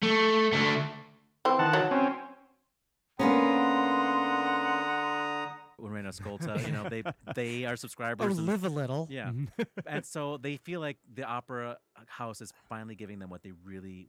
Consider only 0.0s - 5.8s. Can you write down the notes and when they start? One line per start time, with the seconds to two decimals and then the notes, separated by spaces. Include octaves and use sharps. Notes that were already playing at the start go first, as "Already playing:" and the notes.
0.03 A3
0.53 D3 A3
1.45 E3 C4
1.59 D#3 F#5 A5
1.73 F#3
1.91 C4 C#4
3.19 D3 A#3 B3 C#4 F#5 A#5 C6 D#6